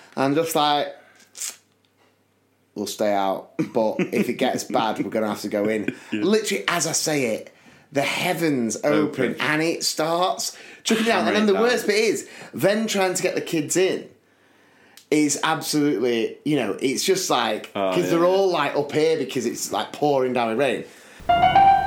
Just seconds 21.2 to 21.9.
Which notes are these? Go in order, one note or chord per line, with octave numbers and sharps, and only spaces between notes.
F5
F#5
G5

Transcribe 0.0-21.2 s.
I'm just like, "We'll stay out, but if it gets bad, we're gonna have to go in." Literally, as I say it, the heavens open, Open. and it starts chucking down. And then the worst bit is then trying to get the kids in is absolutely, you know, it's just like Oh, because yeah. they're all like up here because it's like pouring down with rain.